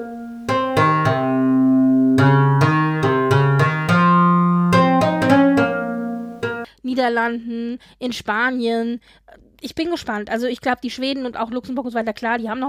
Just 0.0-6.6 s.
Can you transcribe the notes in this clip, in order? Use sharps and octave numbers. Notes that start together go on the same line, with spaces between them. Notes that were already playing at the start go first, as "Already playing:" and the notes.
Already playing: A#3
C4
D#3
C3
C#3
D#3
C3
C#3
D#3
F3
C4
D#4
C4
C#4
A#3
A#3